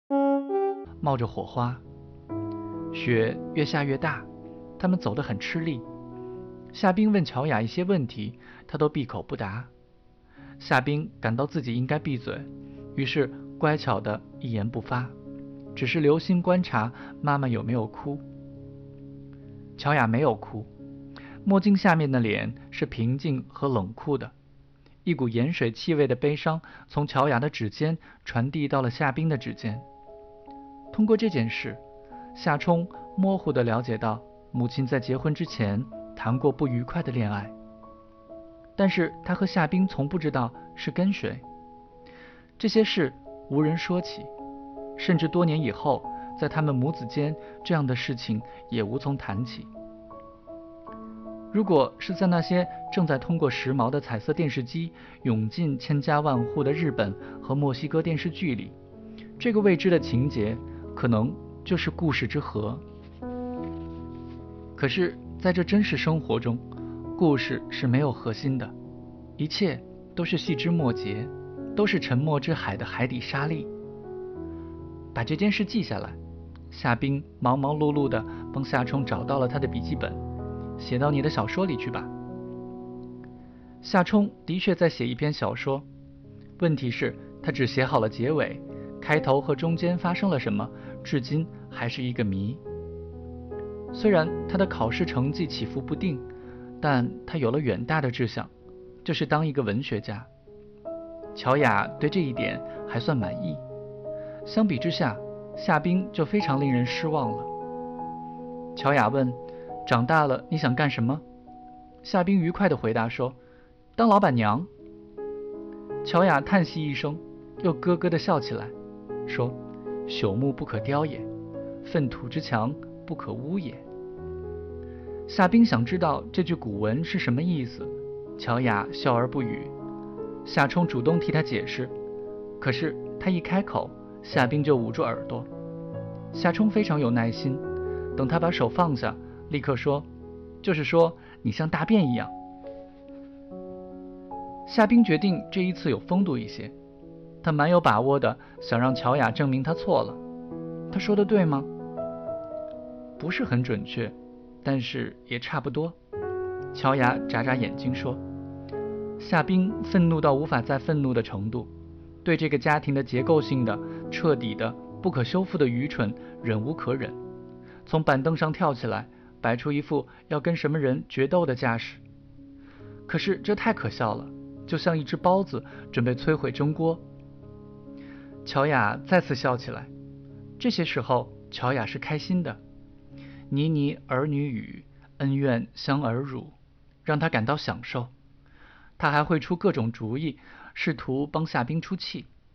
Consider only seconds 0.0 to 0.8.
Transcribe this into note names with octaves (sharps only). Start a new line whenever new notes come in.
C#4
G4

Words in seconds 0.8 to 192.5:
冒着火花。雪越下越大，他们走得很吃力。夏冰问乔雅一些问题，她都闭口不答。夏冰感到自己应该闭嘴，于是乖巧的一言不发，只是留心观察妈妈有没有哭。乔雅没有哭，墨镜下面的脸是平静和冷酷的。一股盐水气味的悲伤从乔雅的指尖传递到了夏冰的指尖。通过这件事，夏冲模糊地了解到母亲在结婚之前谈过不愉快的恋爱，但是他和夏冰从不知道是跟谁。这些事无人说起，甚至多年以后，在他们母子间，这样的事情也无从谈起。如果是在那些正在通过时髦的彩色电视机涌进千家万户的日本和墨西哥电视剧里，这个未知的情节可能就是故事之核。可是，在这真实生活中，故事是没有核心的，一切都是细枝末节，都是沉默之海的海底沙粒。把这件事记下来，夏冰忙忙碌碌地帮夏冲找到了他的笔记本。写到你的小说里去吧。夏冲的确在写一篇小说，问题是，他只写好了结尾，开头和中间发生了什么，至今还是一个谜。虽然他的考试成绩起伏不定，但他有了远大的志向，就是当一个文学家。乔雅对这一点还算满意。相比之下，夏冰就非常令人失望了。乔雅问。长大了你想干什么？夏冰愉快地回答说：“当老板娘。”乔雅叹息一声，又咯咯地笑起来，说：“朽木不可雕也，粪土之墙不可污也。”夏冰想知道这句古文是什么意思，乔雅笑而不语。夏冲主动替他解释，可是他一开口，夏冰就捂住耳朵。夏冲非常有耐心，等他把手放下。立刻说，就是说你像大便一样。夏冰决定这一次有风度一些，他蛮有把握的想让乔雅证明他错了。他说的对吗？不是很准确，但是也差不多。乔雅眨眨眼睛说：“夏冰愤怒到无法再愤怒的程度，对这个家庭的结构性的、彻底的、不可修复的愚蠢忍无可忍，从板凳上跳起来，摆出一副要跟什么人决斗的架势。可是这太可笑了，就像一只包子准备摧毁蒸锅。乔雅再次笑起来，这些时候乔雅是开心的。倪妮儿女语，恩怨相耳辱，让她感到享受。他还会出各种主意，试图帮夏冰出气。